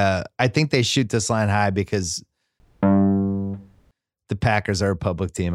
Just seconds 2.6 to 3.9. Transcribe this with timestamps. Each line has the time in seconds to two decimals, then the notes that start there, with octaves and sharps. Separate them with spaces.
2.83 G2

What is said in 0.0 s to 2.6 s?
Uh, I think they shoot this line high because